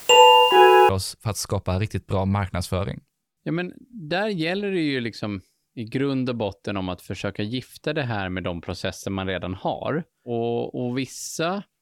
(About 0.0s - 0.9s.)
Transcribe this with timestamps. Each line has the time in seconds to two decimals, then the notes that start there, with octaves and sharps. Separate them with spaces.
0.09 B4 A5 B5 F7
0.51 F#4 A4 B4 G#5 B5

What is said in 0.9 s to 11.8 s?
oss för att skapa riktigt bra marknadsföring? Ja, men där gäller det ju liksom i grund och botten om att försöka gifta det här med de processer man redan har. Och, och vissa